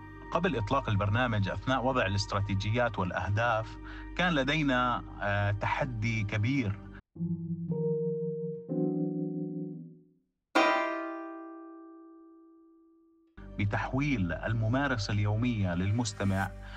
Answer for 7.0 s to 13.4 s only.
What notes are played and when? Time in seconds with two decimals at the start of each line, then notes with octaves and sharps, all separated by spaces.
7.15 E2 G2 E3 F3
7.68 D#3 F3 A#4
8.69 E3 F#3 B3 C4 D4 F#4
10.55 E4 F4 G4 D#5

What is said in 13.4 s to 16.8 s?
بتحويل الممارسة اليومية للمستمع.